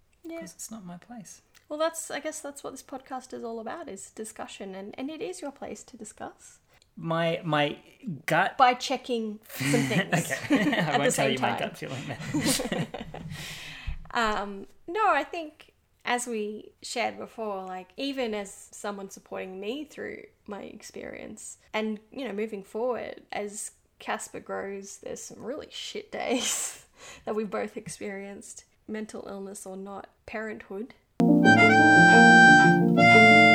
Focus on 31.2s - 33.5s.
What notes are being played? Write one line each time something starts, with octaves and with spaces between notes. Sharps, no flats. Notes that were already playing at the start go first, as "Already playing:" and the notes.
Already playing: F3 A#3 C4
D4
A2 G5
F5
A3
G5
D#4
F3
A#3
F4
D3
F3
A#3
A#2 F5
A3
D#4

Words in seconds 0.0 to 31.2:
Yeah. because it's not my place. Well, that's I guess that's what this podcast is all about: is discussion, and and it is your place to discuss My my gut. by checking some things. Okay, I won't tell you my time. gut feeling then. Um, no, I think as we shared before, like even as someone supporting me through my experience and, you know, moving forward, as Casper grows, there's some really shit days that we've both experienced. Mental illness or not, parenthood,